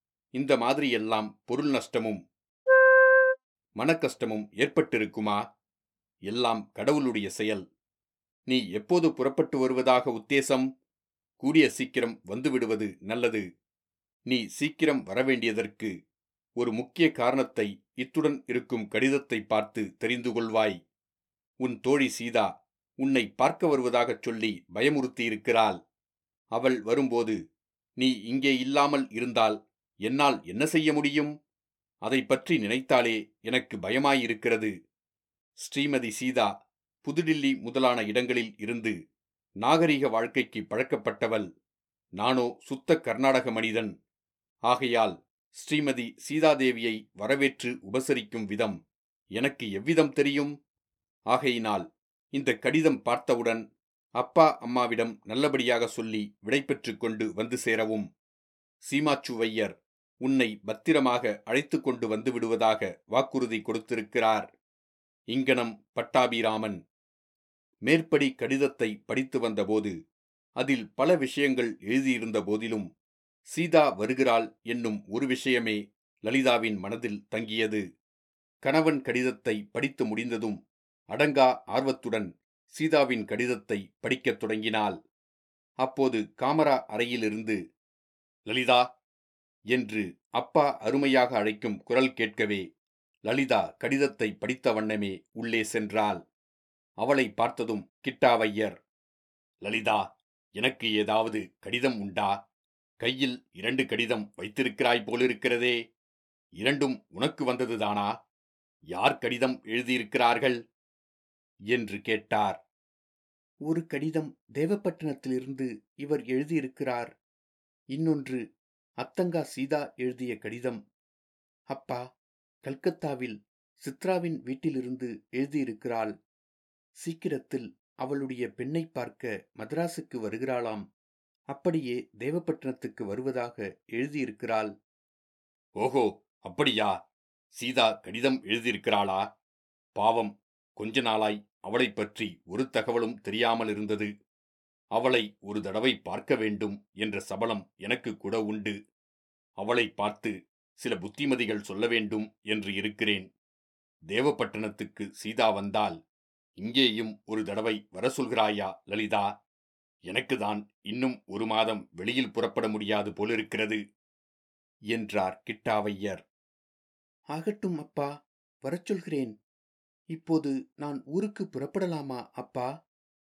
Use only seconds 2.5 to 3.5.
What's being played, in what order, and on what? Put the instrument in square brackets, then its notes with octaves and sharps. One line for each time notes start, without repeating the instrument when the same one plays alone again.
[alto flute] C5